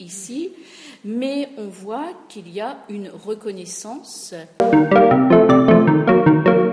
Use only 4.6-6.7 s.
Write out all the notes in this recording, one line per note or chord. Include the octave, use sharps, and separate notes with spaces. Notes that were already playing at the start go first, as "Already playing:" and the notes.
Already playing: G3 A#3
D#3
G3 A#3
C3
F3 A3
C3 D5
F3 A3
D#3
F#3 A#3
D#3
F#3 A#3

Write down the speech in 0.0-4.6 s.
ici, mais on voit qu'il y a une reconnaissance